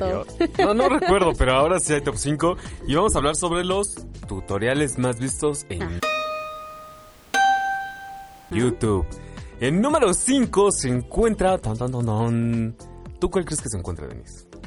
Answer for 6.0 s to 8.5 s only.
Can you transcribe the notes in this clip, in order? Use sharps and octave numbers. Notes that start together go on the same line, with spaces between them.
D#5
G5